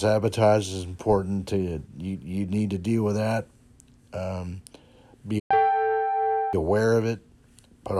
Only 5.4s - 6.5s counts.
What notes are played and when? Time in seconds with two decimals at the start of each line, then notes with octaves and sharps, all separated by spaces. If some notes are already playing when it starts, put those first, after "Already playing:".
5.50 A4 G5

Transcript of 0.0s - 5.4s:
sabotage is important to you. You need to deal with that. Um, be